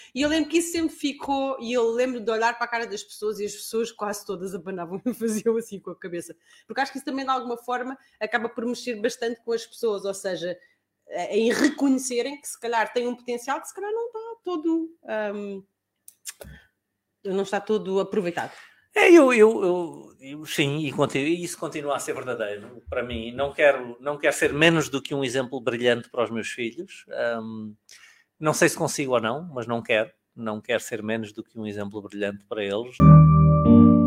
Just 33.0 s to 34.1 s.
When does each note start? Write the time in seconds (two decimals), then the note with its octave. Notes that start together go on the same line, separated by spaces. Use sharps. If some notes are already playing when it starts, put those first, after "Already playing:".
Already playing: D#2 D#3 G3 C4 D5 D6
33.65 G2 F3 A#3 D4